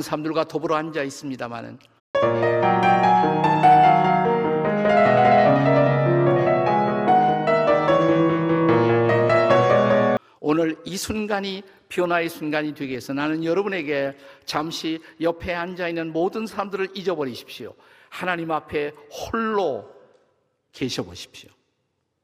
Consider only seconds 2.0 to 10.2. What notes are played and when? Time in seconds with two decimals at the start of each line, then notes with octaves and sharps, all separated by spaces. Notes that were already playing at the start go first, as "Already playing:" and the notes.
2.15 C#5
2.22 A#2 D5
2.42 A#3 D#5
2.63 F#3 G5
2.83 F#3 G5
3.03 F#3 G#5
3.23 D#3
3.44 D#3 A5
3.63 D#3 F#5
3.83 F#3 F5
4.04 F#3 F5
4.25 A#3
4.44 D#3
4.65 G#3
4.85 G#3 F5
4.97 E5
5.05 B2 D#5
5.17 F#5
5.25 G#3 F5
5.31 E5
5.38 D#5
5.45 C#3 D5
5.56 D#5
5.65 A#3 E5
5.76 D5
5.86 C#3 D#5
6.06 F3
6.26 B2 C#5
6.36 D#5
6.46 B2 E5
6.66 G#3 G#5
6.88 G#3
7.07 D#3 F#5
7.28 D#3
7.47 A#3 E5
7.67 D#3 D5
7.88 E3 C#5
8.08 E3
8.29 E3
8.49 E3
8.68 A#2
8.89 A#2
9.09 A#2 D#5
9.29 A#2 E5
9.50 B2 C#5
9.70 G#3 D5
9.90 G#3 C#5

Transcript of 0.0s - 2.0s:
사람들과 더불어 앉아 있습니다만은